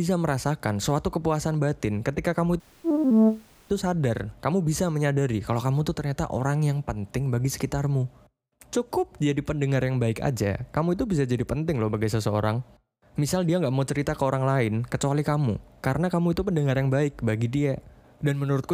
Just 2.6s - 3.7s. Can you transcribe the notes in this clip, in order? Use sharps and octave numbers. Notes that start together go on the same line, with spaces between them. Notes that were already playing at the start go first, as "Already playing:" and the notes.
E4
D4
D#4
C4
A3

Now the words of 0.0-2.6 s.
bisa merasakan suatu kepuasan batin ketika kamu